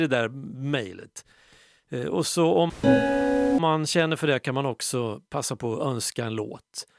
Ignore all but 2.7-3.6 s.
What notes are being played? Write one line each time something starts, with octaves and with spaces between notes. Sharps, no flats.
B3 C#4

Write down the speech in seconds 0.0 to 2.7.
det där mejlet. Eh, och så om